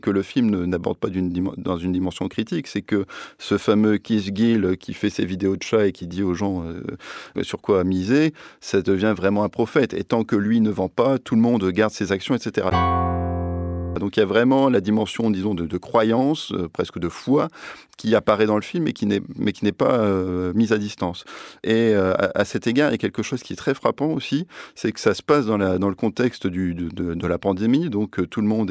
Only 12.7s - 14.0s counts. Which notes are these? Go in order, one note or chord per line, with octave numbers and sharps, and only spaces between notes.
F2 G4 F#5 B5 C#6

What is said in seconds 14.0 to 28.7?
Donc il y a vraiment la dimension, disons, de, croyance, euh, presque de foi, qui apparaît dans le film, mais qui n'est, pas euh, mise à distance. Et euh, à, cet égard, il y a quelque chose qui est très frappant aussi, c'est que ça se passe dans, le contexte de, la pandémie, donc tout le monde